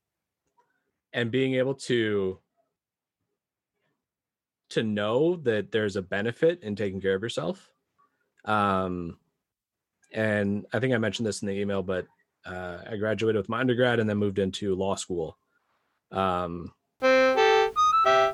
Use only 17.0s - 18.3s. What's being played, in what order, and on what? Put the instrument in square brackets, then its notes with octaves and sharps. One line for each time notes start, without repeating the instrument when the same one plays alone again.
[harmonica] C4
G4 A4
D#6
E6
G4 E5